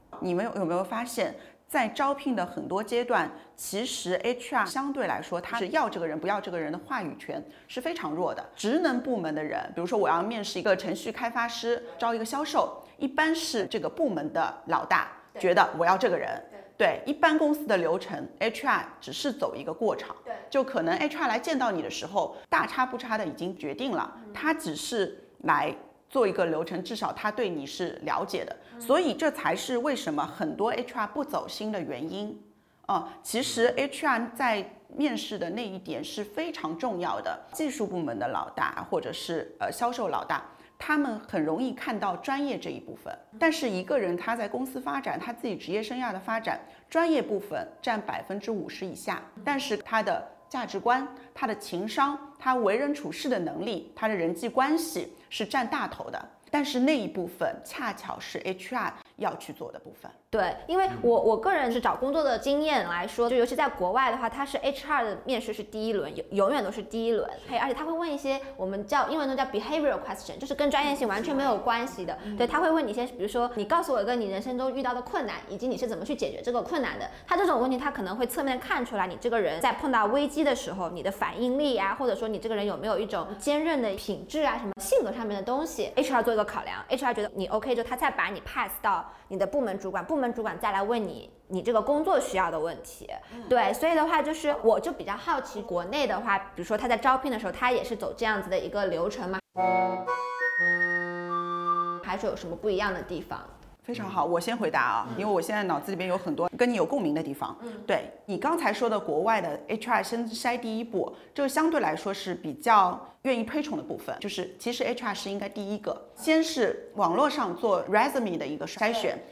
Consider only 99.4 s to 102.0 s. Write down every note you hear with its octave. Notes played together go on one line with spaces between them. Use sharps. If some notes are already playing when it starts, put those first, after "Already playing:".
A#2 F#3 F#5
B4 C#6
A#6
F3
D6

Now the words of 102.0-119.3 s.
还是有什么不一样的地方？非常好，我先回答啊，因为我现在脑子里边有很多跟你有共鸣的地方。嗯，对你刚才说的国外的 HR 先筛第一步，这个相对来说是比较愿意推崇的部分，就是其实 HR 是应该第一个，先是网络上做 resume 的一个筛选，